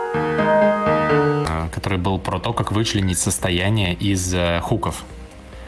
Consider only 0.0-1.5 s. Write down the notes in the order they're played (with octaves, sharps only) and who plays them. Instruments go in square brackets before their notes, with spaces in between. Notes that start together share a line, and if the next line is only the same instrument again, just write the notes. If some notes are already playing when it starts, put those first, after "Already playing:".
Already playing: [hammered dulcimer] F#4 G#4 A#4
[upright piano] D#2
[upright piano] G#3 [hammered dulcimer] D#4
[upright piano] G#3
D#2
D3